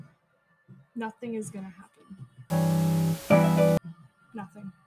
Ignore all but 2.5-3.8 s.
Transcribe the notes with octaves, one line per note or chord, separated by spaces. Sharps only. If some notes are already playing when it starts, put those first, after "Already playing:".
Already playing: G2 E3 G3 C#5
G2 E3 G3 B3 E4 D5
E5
B4 D5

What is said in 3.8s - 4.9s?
Nothing.